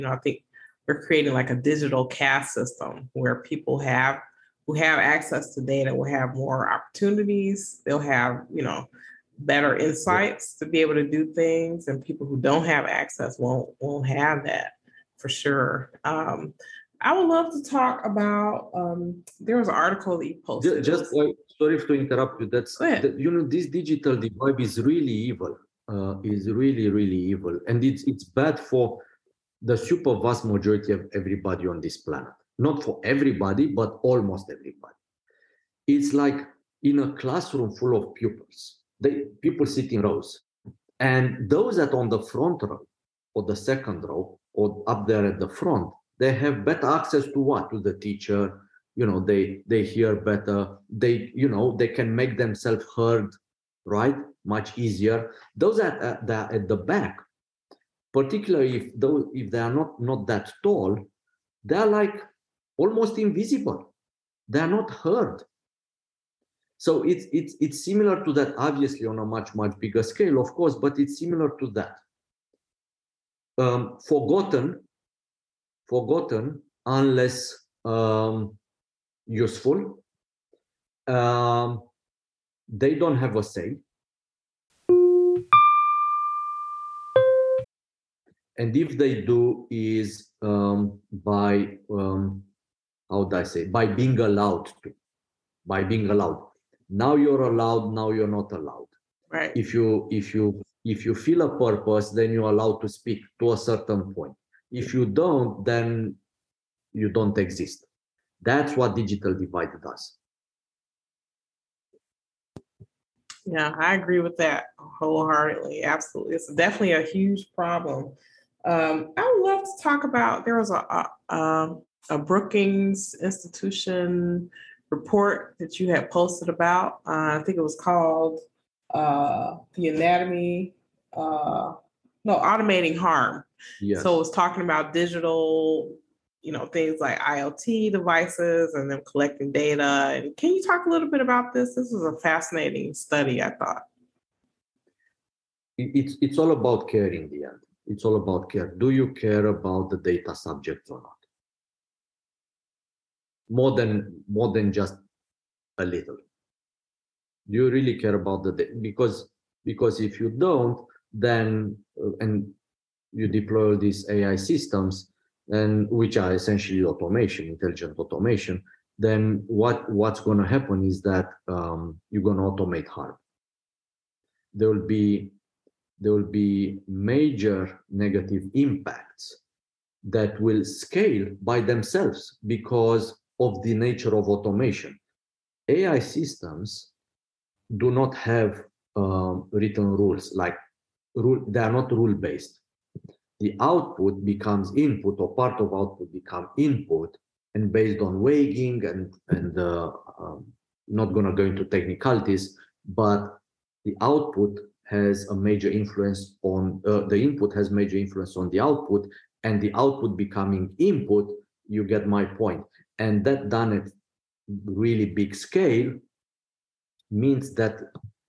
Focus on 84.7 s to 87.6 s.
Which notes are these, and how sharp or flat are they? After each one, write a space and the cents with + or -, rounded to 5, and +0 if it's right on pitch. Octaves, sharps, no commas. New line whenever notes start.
F4 +35
D6 +25
C5 -5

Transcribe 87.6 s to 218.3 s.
and if they do, is um, by um, how would I say by being allowed to, by being allowed. Now you're allowed. Now you're not allowed Right. If you if you if you feel a purpose, then you're allowed to speak to a certain point. If you don't, then you don't exist. That's what digital divide does. Yeah, I agree with that wholeheartedly. Absolutely. It's definitely a huge problem. Um, I would love to talk about there was a, a, um, a Brookings Institution report that you had posted about. Uh, I think it was called uh, the anatomy, uh, no, automating harm. Yes. So it's talking about digital, you know, things like IoT devices and them collecting data. And can you talk a little bit about this? This is a fascinating study, I thought. It's it's all about care in the end. It's all about care. Do you care about the data subjects or not? More than more than just a little do you really care about the data? because because if you don't then uh, and you deploy these ai systems and which are essentially automation intelligent automation then what what's going to happen is that um, you're going to automate harm there will be there will be major negative impacts that will scale by themselves because of the nature of automation. AI systems do not have um, written rules like rule they are not rule based the output becomes input or part of output become input and based on weighing and and uh, um, not going to go into technicalities but the output has a major influence on uh, the input has major influence on the output and the output becoming input you get my point. And that done at really big scale means that